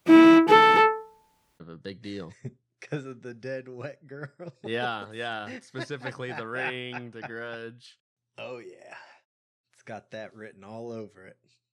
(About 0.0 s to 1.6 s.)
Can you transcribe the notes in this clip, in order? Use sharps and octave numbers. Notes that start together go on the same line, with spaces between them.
E4
A4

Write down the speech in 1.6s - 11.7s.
of a big deal. Because of the dead wet girl. yeah, yeah. Specifically, The Ring, The Grudge. Oh yeah, it's got that written all over it.